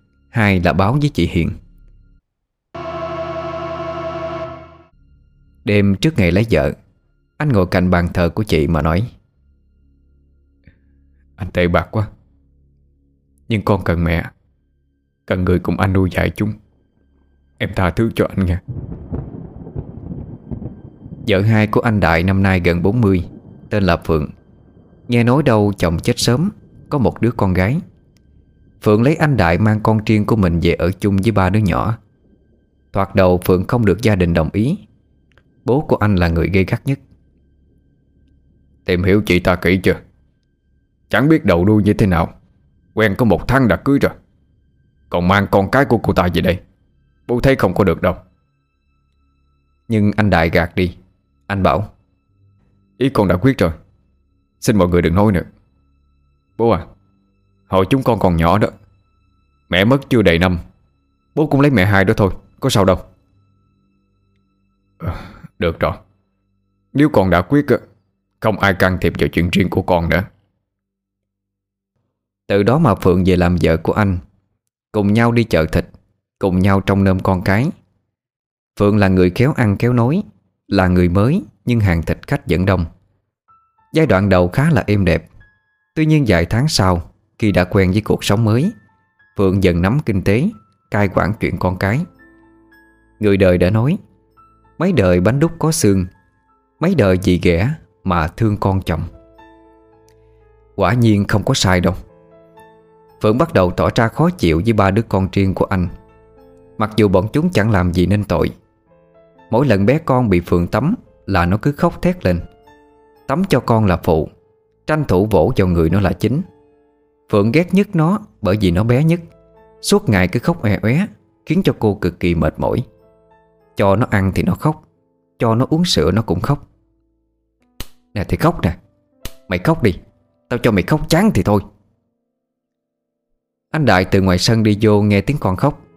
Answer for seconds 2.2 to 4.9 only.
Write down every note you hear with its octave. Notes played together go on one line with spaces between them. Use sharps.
E2 C3 E4 F4 C#6